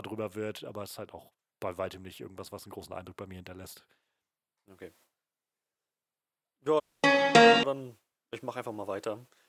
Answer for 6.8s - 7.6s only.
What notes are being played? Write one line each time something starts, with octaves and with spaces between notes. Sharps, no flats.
C#4
A#3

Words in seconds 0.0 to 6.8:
drüber wird, aber es ist halt auch bei weitem nicht irgendwas, was einen großen Eindruck bei mir hinterlässt. Okay. Ja,